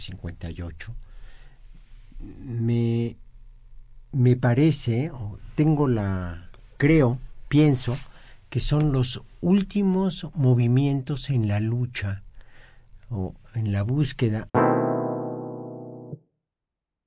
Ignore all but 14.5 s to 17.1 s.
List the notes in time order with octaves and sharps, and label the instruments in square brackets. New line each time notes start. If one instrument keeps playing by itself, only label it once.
[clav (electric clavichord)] B2 D#3 A3 C4 E4